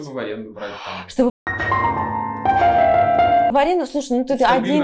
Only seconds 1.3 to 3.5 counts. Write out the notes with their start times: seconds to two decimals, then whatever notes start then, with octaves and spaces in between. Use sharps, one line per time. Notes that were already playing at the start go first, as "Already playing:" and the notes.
1.47 A#6
1.60 A#6
1.71 C6
1.84 A#5
1.97 A5
2.45 G5
2.61 F5
2.78 E5
2.94 F5
3.19 F5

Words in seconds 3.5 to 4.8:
в аренду, слушай, ну ты один